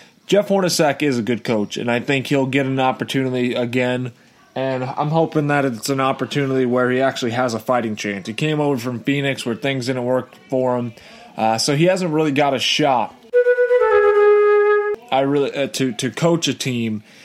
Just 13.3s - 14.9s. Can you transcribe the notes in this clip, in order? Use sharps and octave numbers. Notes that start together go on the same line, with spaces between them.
B4
B4
B4
B4
A4
G#4
G#4
G#4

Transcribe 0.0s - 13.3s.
Jeff Hornacek is a good coach, and I think he'll get an opportunity again. And I'm hoping that it's an opportunity where he actually has a fighting chance. He came over from Phoenix where things didn't work for him, uh, so he hasn't really got a shot.